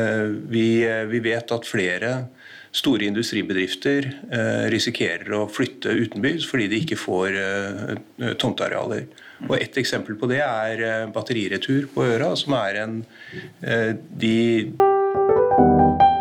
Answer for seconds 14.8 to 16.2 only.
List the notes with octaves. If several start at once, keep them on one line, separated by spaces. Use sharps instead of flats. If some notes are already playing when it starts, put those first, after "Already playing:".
Already playing: G4
G4
A4
B4
G5
E2 D#3 G3 F#5
G5
G5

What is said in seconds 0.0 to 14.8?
Vi, vi, vet at flere store industribedrifter risikerer å flytte utenbys fordi de ikke får tomtearealer. Og Et eksempel på det er eh, Batteriretur på Øra. som er en, eh, de,